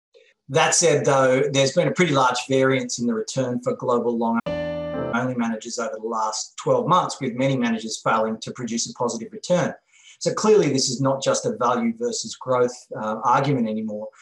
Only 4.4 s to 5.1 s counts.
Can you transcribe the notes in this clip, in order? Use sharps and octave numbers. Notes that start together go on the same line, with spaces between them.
E2 D4 D5
C3 E3 A3 C4